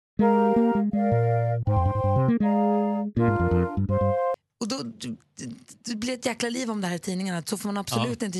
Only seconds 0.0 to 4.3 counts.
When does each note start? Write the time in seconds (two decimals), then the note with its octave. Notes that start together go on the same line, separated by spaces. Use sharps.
0.19 G#3 G4 A#4 F5 A#5
0.56 A#3
0.75 G#3
0.93 G#3 A#4 D5 F5
1.12 A#2
1.67 G#2 C5 G5 C6
1.76 F2
1.85 G2
1.95 G#2
2.04 G2
2.16 C3
2.28 A#3
2.40 G#3 G#4 D5 F5 A#5
3.15 A#2 D4 F4 A#4
3.28 G#2
3.39 F2
3.51 F2
3.77 G2
3.89 G2 C5 F5 C6
4.01 G2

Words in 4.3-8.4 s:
och då, det, blir ett jäkla liv om det här i tidningarna, så får man absolut inte